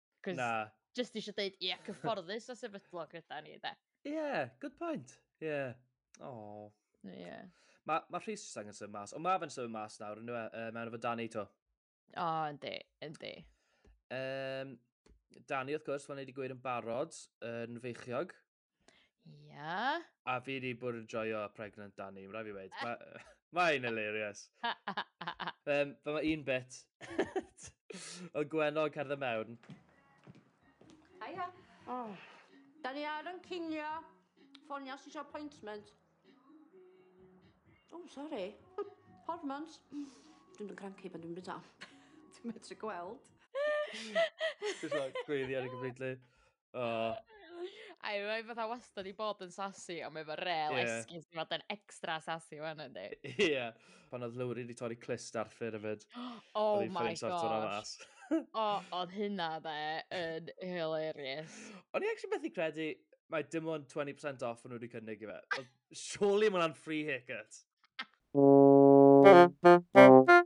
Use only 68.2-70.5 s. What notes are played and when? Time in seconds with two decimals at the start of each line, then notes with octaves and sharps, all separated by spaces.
68.37 C#3
69.24 G3
69.33 F3
69.65 F3
69.96 C3 G3
70.28 F4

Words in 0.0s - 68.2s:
cos nah. just eisiau dweud, ie, yeah, cyfforddus o sefydlog gyda ni, de. Ie, yeah, good point. Ie. Yeah. Oh. Yeah. Mae ma Rhys jyst angen symud mas, ond mae fe'n symud mas nawr, yn uh, e? mewn efo Dani to. O, oh, yndi, yndi. Um, Dani, wrth gwrs, fel ni wedi gweud yn barod, yn feichiog. Ia. A fi wedi bod yn joio pregnant Danny, rhaid fi wedi. Mae'n hilarious. um, fe mae un bit. o Gwenog cerdded mewn. Haia. Oh. Da ni ar yn cinio. Ffonio sy'n appointment. Oh, sorry. Hormons. Dwi'n yn cranky pan dwi'n bydda. dwi'n medru gweld. Dwi'n gweiddi ar y gyfeidlu. Oh. A i mae fatha wastad i bod yn sassy, ond mae efo rel yeah. esgus i fod yn extra sassy wan ynddi. Ie. Yeah. Pan oedd Lowry wedi torri clist Arthur yfyd. Oh my gosh. o, oedd hynna dde yn hilarious. O'n i actually methu credu mae dim ond 20% off o'n nhw wedi cynnig i fe. Surely mae hwnna'n free haircut.